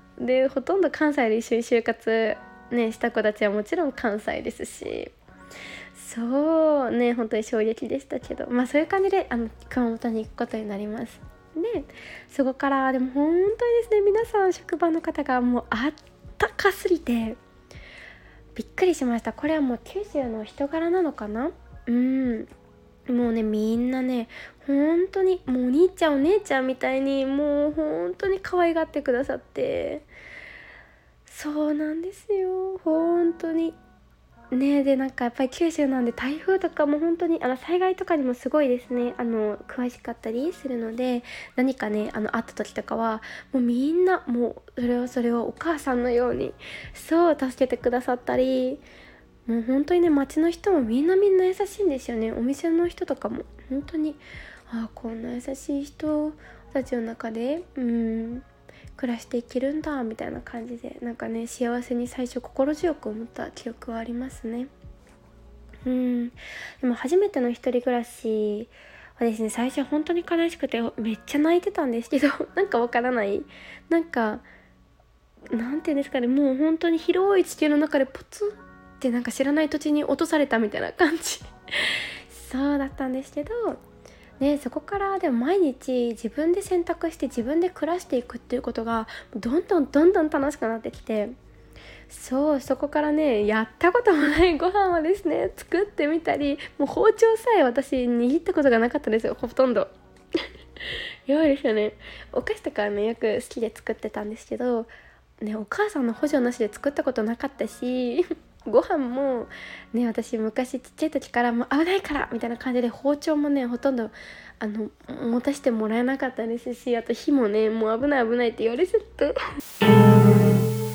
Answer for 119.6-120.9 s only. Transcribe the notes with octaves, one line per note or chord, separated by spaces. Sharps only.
E2 B2 G3 G#3 A4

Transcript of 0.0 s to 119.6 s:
でほとんど関西で一緒に就活ねした子たちはもちろん関西ですし。そうね本当に衝撃でしたけど。まあそういう感じであの熊本に行くことになります。でそこからでも本当にですね皆さん職場の方がもうあったかすぎてびっくりしました。これはもう九州の人柄なのかな？うん。もうねみんなね本当にもうお兄ちゃんお姉ちゃんみたいにもう本当に可愛がってくださって。そうなんですよ。本当に。ねでなんかやっぱり九州なんで台風とかも本当にあの災害とかにもすごいですねあの詳しかったりするので何かねあの会った時とかはもうみんなもうそれをそれをお母さんのようにそう助けてくださったりもう本当にね街の人もみんなみんな優しいんですよね。お店の人とかも本当にああこんな優しい人たちの中でうん。暮らしていけるんだみたいな感じでなんかね幸せに最初心強く思った記憶はありますね。うん。でも初めての一人暮らしはですね最初本当に悲しくてめっちゃ泣いてたんですけど なんかわからない。なんかなんていうんですかねもう本当に広い地球の中でポツンってなんか知らない土地に落とされたみたいな感じ。そうだったんですけどね、そこからでも毎日自分で選択して自分で暮らしていくっていうことがどんどんどんどん楽しくなってきてそうそこからねやったこともない ご飯をですね作ってみたりもう包丁さえ私握ったことがなかったですよほとんど。やばいですよね。お菓子とかはねよく好きで作ってたんですけどねお母さんの補助なしで作ったことなかったしご飯もね私昔ちっちゃい時からもう危ないからみたいな感じで包丁もねほとんどあの持たせてもらえなかったですしあと火もねもう危ない危ないって言われちゃって